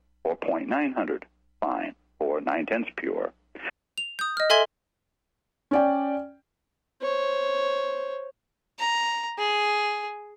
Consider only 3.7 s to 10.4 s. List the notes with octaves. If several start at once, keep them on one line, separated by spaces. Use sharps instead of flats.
F7
D#6 G6
D#5 F6
A4 E5 G#5 C6 G#6 G7
C#4 D5 G5
C5 C#5
A#5
G#4